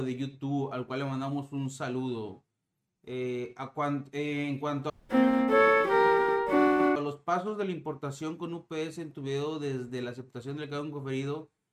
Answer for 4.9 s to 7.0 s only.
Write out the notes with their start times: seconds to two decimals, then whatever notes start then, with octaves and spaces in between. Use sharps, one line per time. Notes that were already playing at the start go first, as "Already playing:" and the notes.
5.11 A#3 C4
5.50 A4 C#5
5.88 G4 A#4
6.48 D4 F#4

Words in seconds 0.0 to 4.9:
de YouTube, al cual le mandamos un saludo. Eh, en cuanto